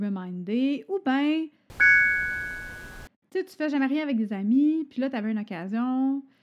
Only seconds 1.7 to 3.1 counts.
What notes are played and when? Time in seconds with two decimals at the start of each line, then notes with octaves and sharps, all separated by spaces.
1.80 F#6 G#6 C#7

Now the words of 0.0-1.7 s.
reminder? Ou bien,